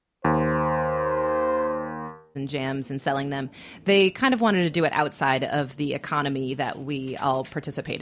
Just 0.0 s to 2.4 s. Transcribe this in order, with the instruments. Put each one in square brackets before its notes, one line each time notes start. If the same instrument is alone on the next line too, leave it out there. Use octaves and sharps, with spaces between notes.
[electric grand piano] D#2 [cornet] C5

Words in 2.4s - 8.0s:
and jams and selling them, they kind of wanted to do it outside of the economy that we all participate